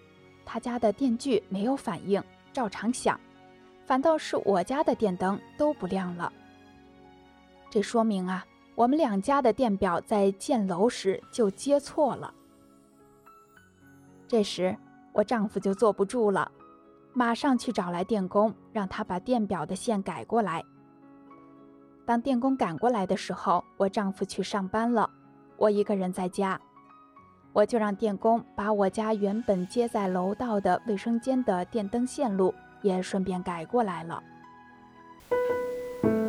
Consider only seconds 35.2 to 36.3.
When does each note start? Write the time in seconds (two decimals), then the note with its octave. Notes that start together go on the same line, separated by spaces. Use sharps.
35.31 B4
35.49 B4
36.03 A3